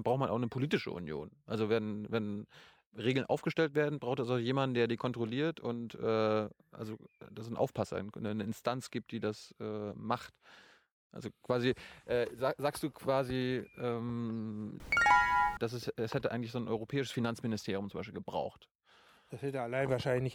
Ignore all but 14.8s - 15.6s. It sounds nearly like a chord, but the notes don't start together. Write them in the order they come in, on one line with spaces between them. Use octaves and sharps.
C#7 F6 A#6 G#5 B5